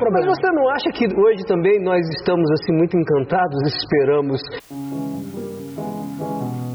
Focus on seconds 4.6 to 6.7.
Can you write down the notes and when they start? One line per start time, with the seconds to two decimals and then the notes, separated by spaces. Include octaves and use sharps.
4.70 C#3
4.91 E3 G#3 C#4
5.13 G2
5.34 G3 A#3
5.56 C#3
5.76 E3 G#3 B3
5.98 C#3
6.18 E3 G#3 C#4
6.40 B2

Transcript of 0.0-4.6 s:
Mas problema. você não acha que hoje também nós estamos assim muito encantados esperamos